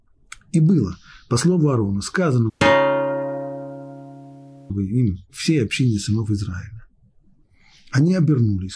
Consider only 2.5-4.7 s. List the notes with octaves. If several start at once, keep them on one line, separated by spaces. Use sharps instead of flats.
C#3 D#4 F4